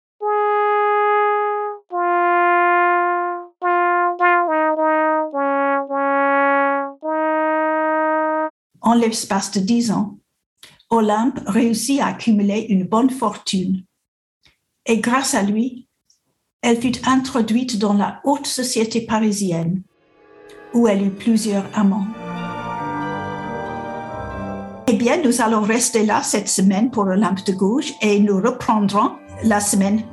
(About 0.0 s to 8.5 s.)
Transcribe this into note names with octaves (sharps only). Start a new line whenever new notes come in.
G#4
F4
F4
F4
D#4
D#4
C#4
C#4
D#4